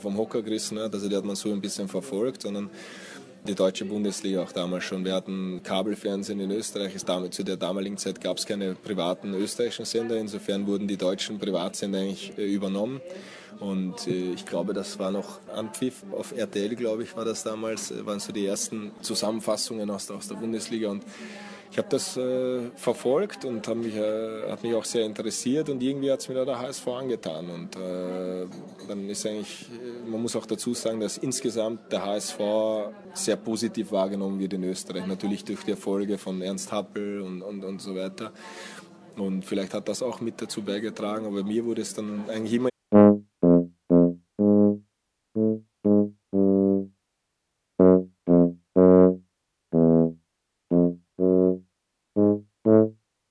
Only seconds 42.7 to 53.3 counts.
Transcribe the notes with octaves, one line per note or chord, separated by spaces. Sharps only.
G#2
F2
F2
G#2
A2
G#2
G2
F#2
F2
F#2
E2
F2
F#2
G#2
A2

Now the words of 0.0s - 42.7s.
vom Hocker gerissen hat, also die hat man so ein bisschen verfolgt, sondern die deutsche Bundesliga auch damals schon. Wir hatten Kabelfernsehen in Österreich. zu der damaligen Zeit gab es keine privaten österreichischen Sender. Insofern wurden die deutschen Privatsender eigentlich äh, übernommen. Und äh, ich glaube, das war noch Anpfiff auf RTL, glaube ich, war das damals, äh, waren so die ersten Zusammenfassungen aus der, aus der Bundesliga. Und ich habe das äh, verfolgt und mich, äh, hat mich auch sehr interessiert und irgendwie hat es mir da der HSV angetan. Und äh, dann ist eigentlich, äh, man muss auch dazu sagen, dass insgesamt der HSV sehr positiv wahrgenommen wird in Österreich. Natürlich durch die Erfolge von Ernst Happel und, und, und so weiter. Und vielleicht hat das auch mit dazu beigetragen, aber mir wurde es dann eigentlich immer